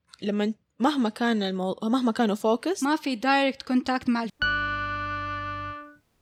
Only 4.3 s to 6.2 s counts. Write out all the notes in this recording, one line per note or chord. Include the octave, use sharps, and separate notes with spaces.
G1 D4 F#6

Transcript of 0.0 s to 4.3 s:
لما مهما كان المو... مهما كانوا focus ما في direct contact مع الف...